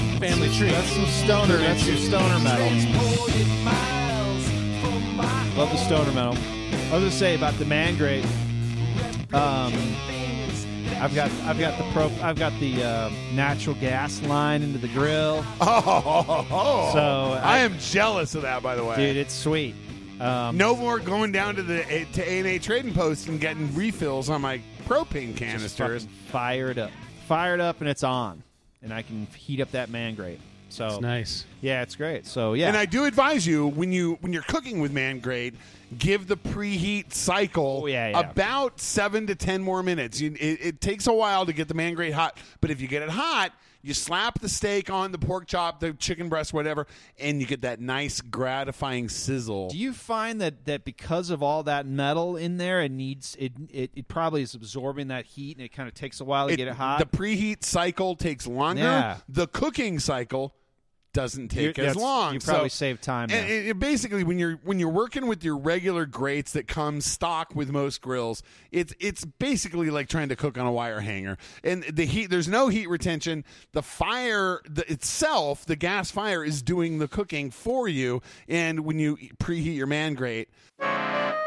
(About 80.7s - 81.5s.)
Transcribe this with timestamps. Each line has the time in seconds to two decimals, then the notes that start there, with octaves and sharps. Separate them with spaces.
80.80 D3 F3 G#3 C4 E4 C#5
81.13 D5
81.30 D#5